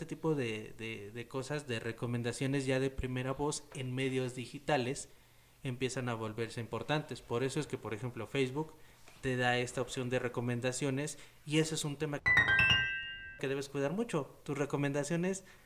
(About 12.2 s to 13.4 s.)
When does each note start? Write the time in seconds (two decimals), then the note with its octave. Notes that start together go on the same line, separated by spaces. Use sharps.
12.26 B6
12.37 A#6
12.48 G6
12.59 E7
12.70 F7